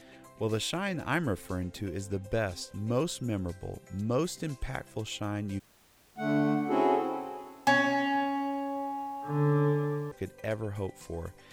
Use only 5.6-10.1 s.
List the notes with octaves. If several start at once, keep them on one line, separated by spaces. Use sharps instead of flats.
D3 A3 F#5
C4 C#4 E4 F#4 G#4 A4
C#4
D3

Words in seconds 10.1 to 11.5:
could ever hope for.